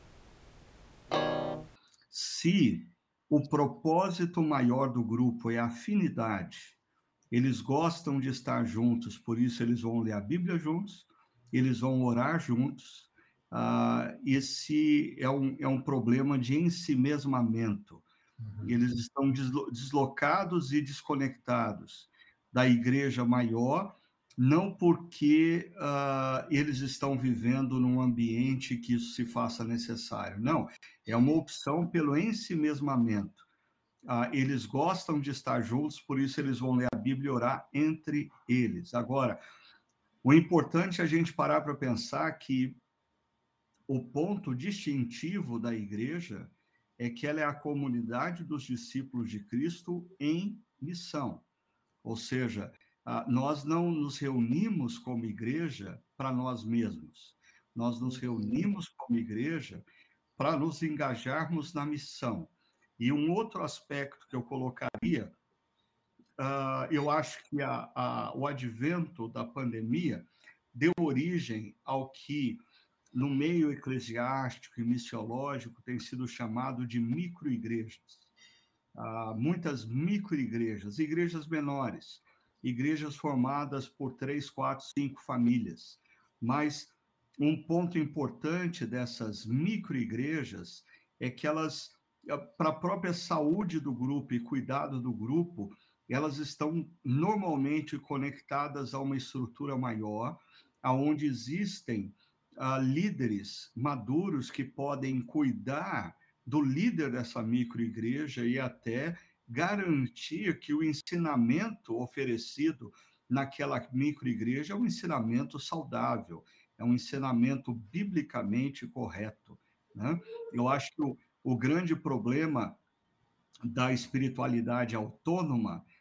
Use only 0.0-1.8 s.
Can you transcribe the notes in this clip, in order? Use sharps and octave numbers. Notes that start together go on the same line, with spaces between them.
B2 D#3 F3 G3 C#5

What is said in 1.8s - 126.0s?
se o propósito maior do grupo é a afinidade, eles gostam de estar juntos, por isso eles vão ler a Bíblia juntos, eles vão orar juntos. Uh, esse é um, é um problema de ensimesmamento. Uhum. Eles estão deslocados e desconectados da igreja maior não porque uh, eles estão vivendo num ambiente que isso se faça necessário. Não, é uma opção pelo ensimesmamento. Uh, eles gostam de estar juntos, por isso eles vão ler a Bíblia e orar entre eles. Agora, o importante é a gente parar para pensar que o ponto distintivo da igreja é que ela é a comunidade dos discípulos de Cristo em missão. Ou seja, nós não nos reunimos como igreja para nós mesmos. Nós nos reunimos como igreja para nos engajarmos na missão. E um outro aspecto que eu colocaria, uh, eu acho que a, a, o advento da pandemia deu origem ao que, no meio eclesiástico e missiológico, tem sido chamado de microigrejas. Uh, muitas microigrejas, igrejas menores, igrejas formadas por três, quatro, cinco famílias. Mas um ponto importante dessas microigrejas é que elas, para a própria saúde do grupo e cuidado do grupo, elas estão normalmente conectadas a uma estrutura maior, aonde existem uh, líderes maduros que podem cuidar do líder dessa microigreja e até garantir que o ensinamento oferecido naquela microigreja é um ensinamento saudável, é um ensinamento biblicamente correto. Né? Eu acho que o, o grande problema da espiritualidade autônoma